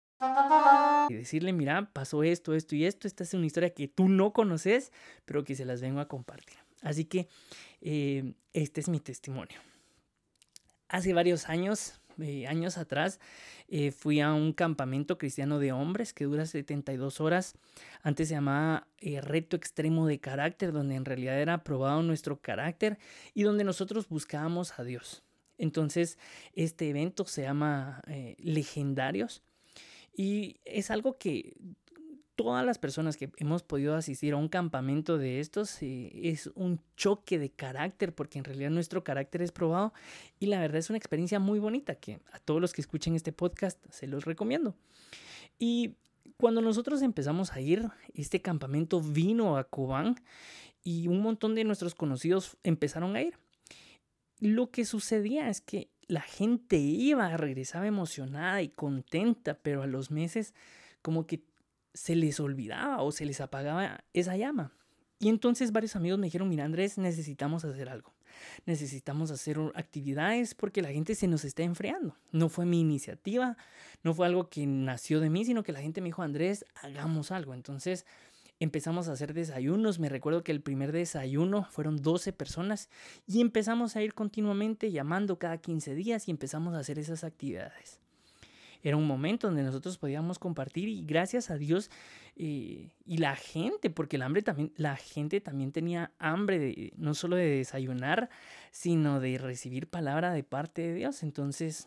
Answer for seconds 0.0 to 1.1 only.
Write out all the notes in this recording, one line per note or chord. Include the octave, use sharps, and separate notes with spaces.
C4
C#4
D#4
D4
C#4
D4